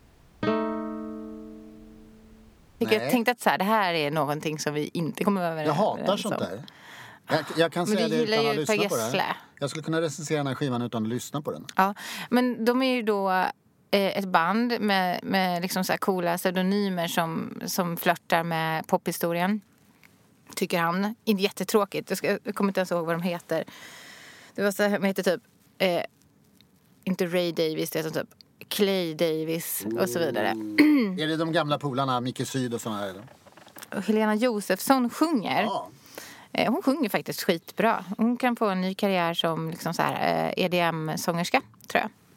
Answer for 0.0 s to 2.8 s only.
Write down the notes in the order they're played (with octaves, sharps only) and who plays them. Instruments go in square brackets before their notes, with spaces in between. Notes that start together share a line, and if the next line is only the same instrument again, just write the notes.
[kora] A3 D#4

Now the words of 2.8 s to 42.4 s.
Jag, tycker, Nej. jag tänkte att så här, det här är någonting som vi inte kommer över. Jag hatar sånt där. Jag, jag kan säga det utan att lyssna på det. Gessle. Jag skulle kunna recensera den här skivan utan att lyssna på den. Ja, men de är ju då ett band med, med liksom så här coola pseudonymer som, som flörtar med pophistorien. Tycker han. Inte jättetråkigt. Jag, ska, jag kommer inte ens ihåg vad de heter. Det var så här, de heter typ, eh, inte Ray Davis, det heter typ Clay Davis och så vidare. Är det de gamla polarna, Micke Syd och såna här? Eller? Och Helena Josefsson sjunger. Ja. Eh, Hon sjunger faktiskt skitbra. Hon kan få en ny karriär som liksom så här, eh, EDM-sångerska, tror jag.